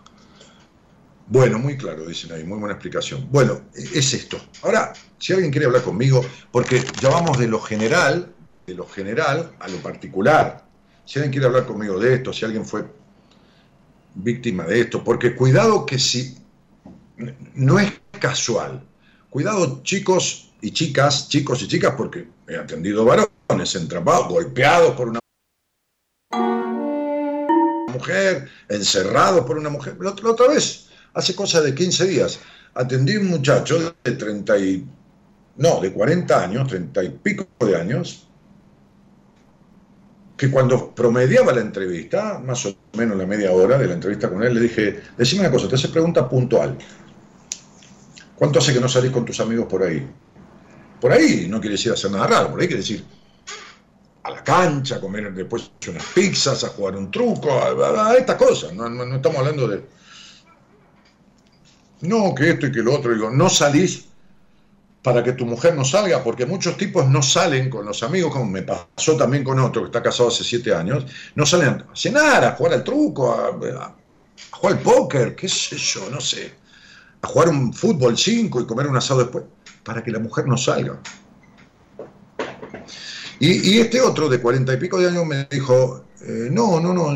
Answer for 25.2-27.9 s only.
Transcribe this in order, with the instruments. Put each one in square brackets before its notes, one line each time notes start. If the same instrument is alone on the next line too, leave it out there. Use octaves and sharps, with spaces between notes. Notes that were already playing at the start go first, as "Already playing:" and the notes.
[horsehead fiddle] A#3 F#4 [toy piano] F#5 G#5 D6
[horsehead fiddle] D4
[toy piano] E4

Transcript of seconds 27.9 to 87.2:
mujer, encerrados por una mujer. La otra, vez, hace cosa de 15 días, atendí a un muchacho de 30 y, no, de 40 años, 30 y pico de años, que cuando promediaba la entrevista, más o menos la media hora de la entrevista con él, le dije, decime una cosa, te hace pregunta puntual. ¿Cuánto hace que no salís con tus amigos por ahí? Por ahí no quiere decir hacer nada raro, por ahí quiere decir a la cancha, a comer después unas pizzas, a jugar un truco, a, estas cosas. No, estamos hablando de. No, que esto y que lo otro. Digo, no salís para que tu mujer no salga, porque muchos tipos no salen con los amigos, como me pasó también con otro que está casado hace siete años, no salen a cenar, a jugar al truco, a, a jugar al póker, qué sé yo, no sé, a jugar un fútbol 5 y comer un asado después, para que la mujer no salga. Y, este otro de cuarenta y pico de años me dijo, eh, no, no, no,